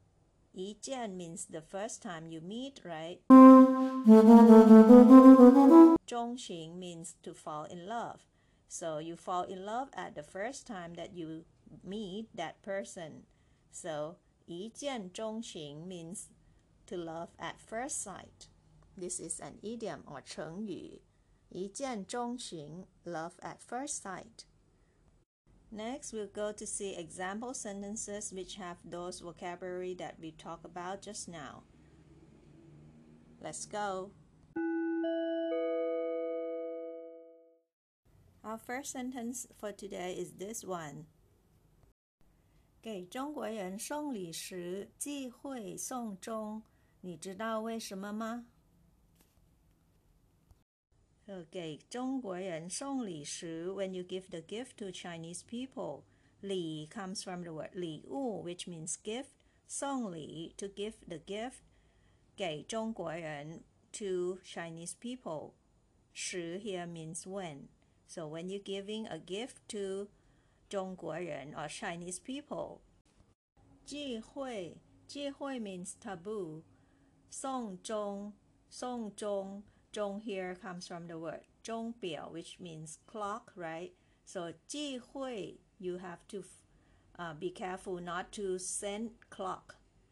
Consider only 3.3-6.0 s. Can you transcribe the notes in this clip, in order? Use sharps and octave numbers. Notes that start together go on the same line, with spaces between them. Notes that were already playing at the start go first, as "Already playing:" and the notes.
Already playing: C4
A3
A#3
A3
A3
B3
C4
C4
B3
C#4
E4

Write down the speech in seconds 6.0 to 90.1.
钟情 means to fall in love. So you fall in love at the first time that you meet that person. So 一见钟情 means to love at first sight. This is an idiom or 成语. 一见钟情, love at first sight. Next, we'll go to see example sentences which have those vocabulary that we talked about just now. Let's go. Our first sentence for today is this one. 给中国人送礼时忌讳送钟，你知道为什么吗？呃，给中国人送礼时，when you give the gift to Chinese people，礼 comes from the word 礼物，which means gift。送礼 to give the gift 给中国人 to Chinese people。时 here means when. So when you're giving a gift to 中国人 or Chinese people. 忌讳忌讳 means taboo. 送钟 送钟 Zhong here comes from the word 钟表, which means clock, right? So 忌讳, you have to uh, be careful not to send clock,